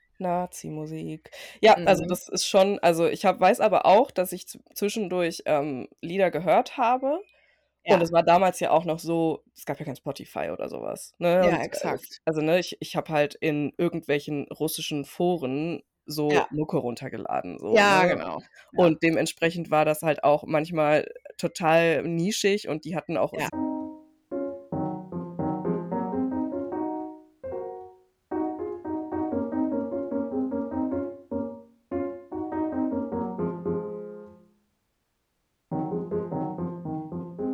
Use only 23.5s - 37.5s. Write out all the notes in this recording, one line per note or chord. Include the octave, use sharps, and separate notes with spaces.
C4 D#4
C#4 F4
D#3 F#3
F3
D#3 F#3
F3 G#3
F#3 A#3
G#3 C4
C4 D#4
C#4 F4
D#4 F#4
C5
F#4 A#4
D#4 F#4
F4 G#4
D#4 F#4
D#4 F#4
A#3 C#4
C4 D#4
A#3 C#4
C#4 F4
A#3 C#4
G#3 C4
A#3 C#4
C4 D#4
C#4 F4
A#3 C#4
C#4 F4
D#4 F#4
D#4 F#4
C4 D#4
A#3 C#4
F#3 A#3
F3 G#3
F3 G#3
D#3 F#3
F3 G#3
F3 G#3
D#3 F#3
F3
D#3
F3
G#3 C4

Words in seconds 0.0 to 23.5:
Nazi-Musik. Ja, also Mhm. das ist schon, also ich hab, weiß aber auch, dass ich zwischendurch ähm, Lieder gehört habe. Ja. Und es war damals ja auch noch so, es gab ja kein Spotify oder sowas. Ne? Ja, Und, äh, exakt. Also ne, ich, ich habe halt in irgendwelchen russischen Foren so Ja. Mucke runtergeladen. So, Ja, ne? genau. Ja. Und dementsprechend war das halt auch manchmal total nischig und die hatten auch Ja.